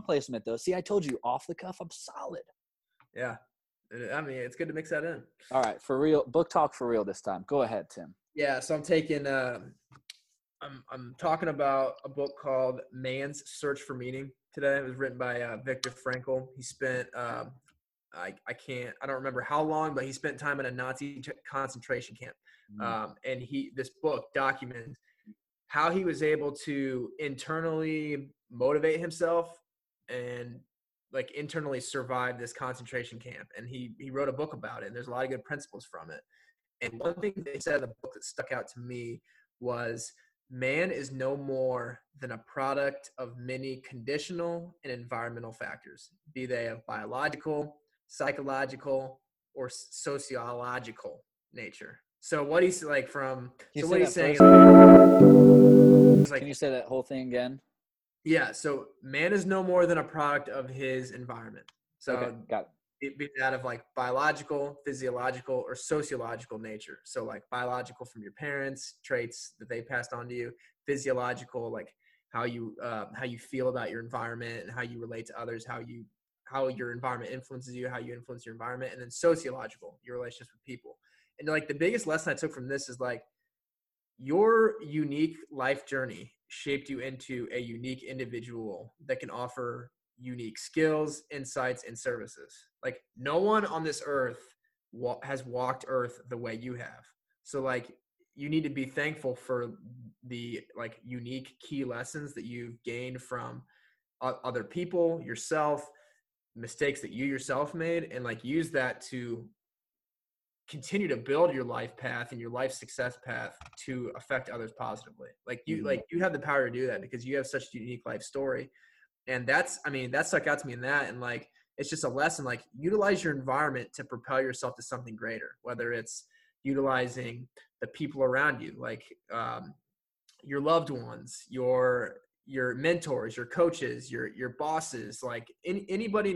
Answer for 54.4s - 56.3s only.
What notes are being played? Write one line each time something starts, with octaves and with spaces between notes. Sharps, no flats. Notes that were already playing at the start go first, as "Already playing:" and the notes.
Already playing: F#3 C#4 E4 A4 E5
D3 G3 B3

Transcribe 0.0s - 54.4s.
placement, though. See, I told you, off the cuff, I'm solid. Yeah. I mean, it's good to mix that in. All right, for real. Book talk for real this time. Go ahead, Tim. Yeah, so I'm taking uh, I'm I'm talking about a book called Man's Search for Meaning today. It was written by uh, Viktor Frankl. He spent um, I I can't I don't remember how long, but he spent time in a Nazi concentration camp. Um, and he this book documents how he was able to internally motivate himself and like internally survive this concentration camp. And he he wrote a book about it. And there's a lot of good principles from it. And one thing they said in the book that stuck out to me was man is no more than a product of many conditional and environmental factors, be they of biological, psychological, or sociological nature. So what he's like from so what he's saying first?